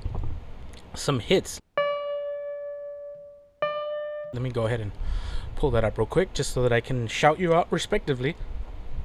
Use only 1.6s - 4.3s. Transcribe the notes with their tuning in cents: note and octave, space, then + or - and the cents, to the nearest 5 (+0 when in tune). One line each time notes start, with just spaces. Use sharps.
D5 -30
D5 +25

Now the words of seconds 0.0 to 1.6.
some hits.